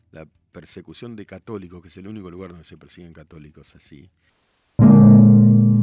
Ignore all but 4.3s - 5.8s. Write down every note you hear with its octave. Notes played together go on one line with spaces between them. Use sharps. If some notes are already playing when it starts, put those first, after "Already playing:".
A#2 D3 G#3 A#3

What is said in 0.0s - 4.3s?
persecución de católicos, que es el único lugar donde se persiguen católicos así,